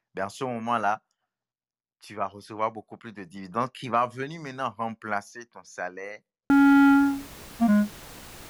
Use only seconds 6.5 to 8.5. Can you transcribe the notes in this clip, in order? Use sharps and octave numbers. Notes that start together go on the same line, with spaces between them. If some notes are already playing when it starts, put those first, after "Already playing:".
Already playing: C#4
A#3
G#3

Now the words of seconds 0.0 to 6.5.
bien, à ce moment-là, tu vas recevoir beaucoup plus de dividendes qui va venir maintenant remplacer ton salaire